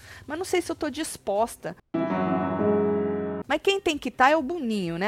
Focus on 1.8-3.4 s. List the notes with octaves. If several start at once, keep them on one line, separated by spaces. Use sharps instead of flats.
E3 E4
F#2 F#3
E3
F#2 F#3
G#2 G#3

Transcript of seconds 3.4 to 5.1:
Mas quem tem que estar é o Boninho, né?